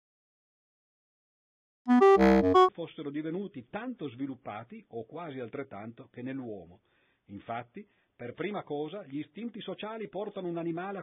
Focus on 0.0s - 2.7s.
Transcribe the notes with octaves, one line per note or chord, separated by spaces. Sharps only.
B3
G4
C2
F#2
F#4